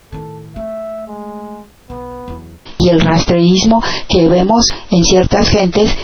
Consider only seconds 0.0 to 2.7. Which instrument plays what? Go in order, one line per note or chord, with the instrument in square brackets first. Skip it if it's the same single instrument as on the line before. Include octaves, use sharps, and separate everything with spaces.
[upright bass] A2 D#3 [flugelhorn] A4
[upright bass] A3 [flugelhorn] E5
[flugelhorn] G#3
[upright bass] B1 [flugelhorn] B3
[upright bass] E2 F#3